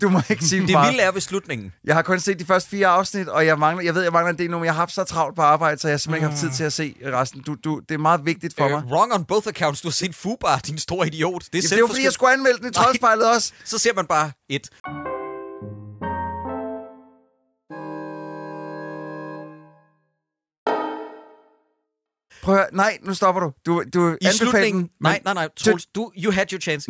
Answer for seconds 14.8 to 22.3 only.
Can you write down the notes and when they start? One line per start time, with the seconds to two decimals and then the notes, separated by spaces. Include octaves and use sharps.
14.84 D2 D4 F#5 C#6
15.05 E4 G4 C5
15.61 G#2
16.01 F2 G#3 G#4 C#5 A#5 G6
16.45 C4 A4 E5
17.70 D#3 G3 C5 G#5
20.67 D#4 A4